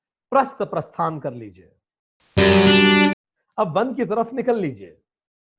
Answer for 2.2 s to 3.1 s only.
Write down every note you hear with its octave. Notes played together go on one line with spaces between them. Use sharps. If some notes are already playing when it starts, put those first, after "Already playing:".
F#2 G3 F#4
D4